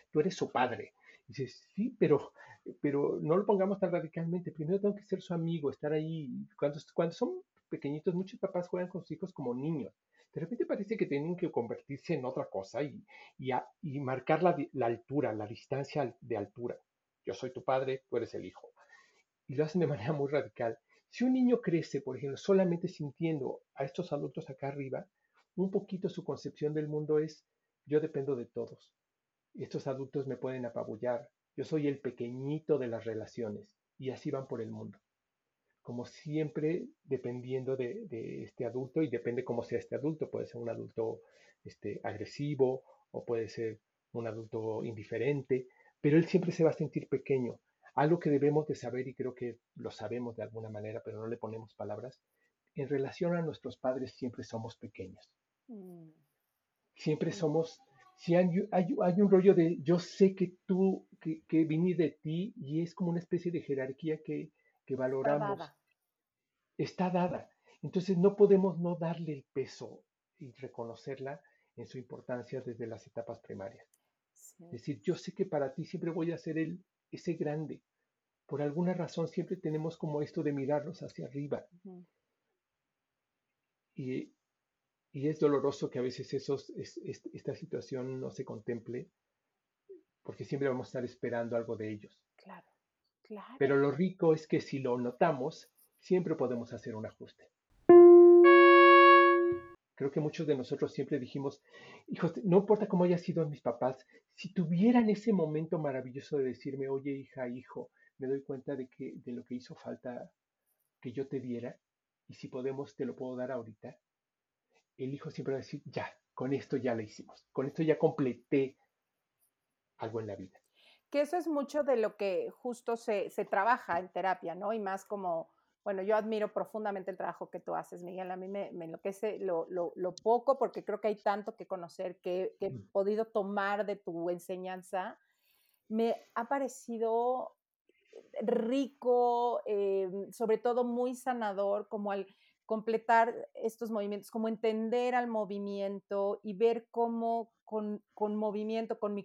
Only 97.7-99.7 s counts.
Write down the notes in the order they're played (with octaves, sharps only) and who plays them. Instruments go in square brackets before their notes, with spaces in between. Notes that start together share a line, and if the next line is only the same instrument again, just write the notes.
[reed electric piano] F4
[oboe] C#5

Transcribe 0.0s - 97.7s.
Tú eres su padre. Dices, sí, pero, pero no lo pongamos tan radicalmente. Primero tengo que ser su amigo, estar ahí. Cuando, cuando son pequeñitos, muchos papás juegan con sus hijos como niños. De repente parece que tienen que convertirse en otra cosa y, y, marcar la, la, altura, la distancia de altura. Yo soy tu padre, tú eres el hijo. Y lo hacen de manera muy radical. Si un niño crece, por ejemplo, solamente sintiendo a estos adultos acá arriba, un poquito su concepción del mundo es, yo dependo de todos. Estos adultos me pueden apabullar. Yo soy el pequeñito de las relaciones. Y así van por el mundo. Como siempre, dependiendo de, este adulto, y depende cómo sea este adulto, puede ser un adulto este, agresivo o puede ser un adulto indiferente, pero él siempre se va a sentir pequeño. algo que debemos de saber y creo que lo sabemos de alguna manera, pero no le ponemos palabras, en relación a nuestros padres siempre somos pequeños. Mm. Siempre somos, si hay, un rollo de yo sé que tú, que, que vine de ti y es como una especie de jerarquía que, que valoramos. Está dada. Está dada. Entonces no podemos no darle el peso y reconocerla en su importancia desde las etapas primarias. Es decir, yo sé que para ti siempre voy a ser el, ese grande. Por alguna razón siempre tenemos como esto de mirarnos hacia arriba. y, es doloroso que a veces esos, esta situación no se contemple, porque siempre vamos a estar esperando algo de ellos. Claro, Pero lo rico es que si lo notamos, siempre podemos hacer un ajuste.